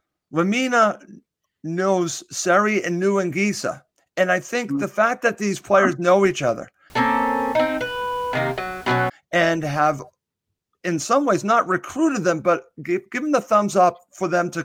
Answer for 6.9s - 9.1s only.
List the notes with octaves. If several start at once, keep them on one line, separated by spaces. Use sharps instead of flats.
A#3 C4 C#4 A4
C4 D#4
B4
C3 D#3 A#3
F#3
B2 F#3 A3 C#4